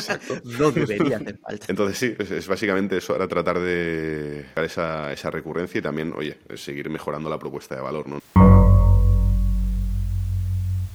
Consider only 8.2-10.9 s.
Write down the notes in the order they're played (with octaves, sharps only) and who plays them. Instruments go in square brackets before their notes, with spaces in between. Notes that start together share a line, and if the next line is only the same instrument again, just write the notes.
[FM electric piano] G1 F#2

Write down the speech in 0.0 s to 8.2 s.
no debería hacer falta. Entonces sí, es, es básicamente eso, ahora tratar de esa, esa recurrencia y también, oye, seguir mejorando la propuesta de valor, ¿no?